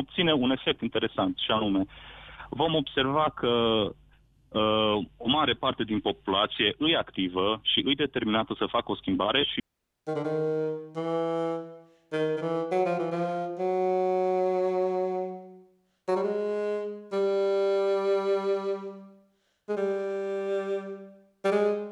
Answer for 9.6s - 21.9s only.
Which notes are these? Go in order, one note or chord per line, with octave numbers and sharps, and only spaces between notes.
D#3
D3
D#3
E3
D#3
D#3
E3
F#3
F3
E3
F3
F#3
F#3
G3
G#3
G3
G#3
G3
G3
G#3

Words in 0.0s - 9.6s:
obține un efect interesant și anume vom observa că uh, o mare parte din populație îi activă și îi determinată să facă o schimbare și